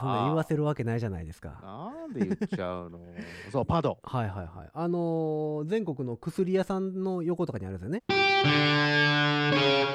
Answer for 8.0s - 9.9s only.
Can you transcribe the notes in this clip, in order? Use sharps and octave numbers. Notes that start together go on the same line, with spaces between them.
G4
D3
G#4 C#5